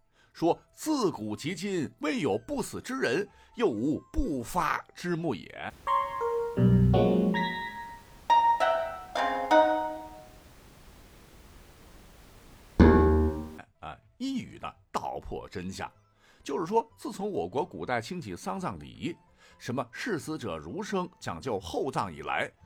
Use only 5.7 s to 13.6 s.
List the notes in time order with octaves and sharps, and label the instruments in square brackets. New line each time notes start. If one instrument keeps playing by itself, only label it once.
[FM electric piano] C#5 A#5 C6 C#6
A#4
B1 F#2 B2 G3
F3 F#3 G#3 A#3 C#4 F#4
A#5 G#6 A#6 B6
[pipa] A#5
E5 F#5 G5
C#3 C4 F5
D#4 F#5
[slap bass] D#2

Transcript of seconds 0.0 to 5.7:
说自古及今未有不死之人，又无不发之墓也。